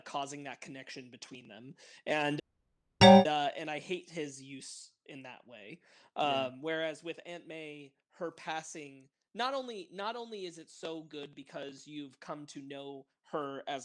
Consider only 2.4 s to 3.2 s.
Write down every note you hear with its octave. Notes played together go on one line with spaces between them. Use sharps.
G3 C#5 F#5 A#5